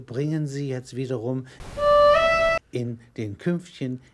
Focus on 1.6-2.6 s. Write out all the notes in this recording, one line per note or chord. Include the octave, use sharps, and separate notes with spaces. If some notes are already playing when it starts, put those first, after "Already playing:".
D5
E5